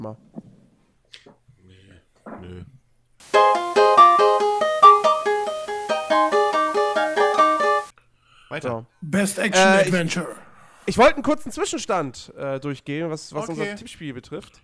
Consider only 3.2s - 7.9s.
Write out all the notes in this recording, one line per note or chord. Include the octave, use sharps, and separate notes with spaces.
G#4 C5 D#5 G#5 C6
F4
G#4 C5 D#5
F4 A#5 D6
G#4 C5 D#5
G#4
D#5
G#4 A#5 D6
D#5 A#5 D6
G#4
D#5
G#4
D#5 G5 A#5
D#4 G#5 C6
G#4 D5
D#4 A#5 D6
G#4 D5
D#4 F5 G#5
G#4 D5 G5 A#5
D#6
D#4 A#5 D6
G#4 D5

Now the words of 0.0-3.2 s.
mal. Nö.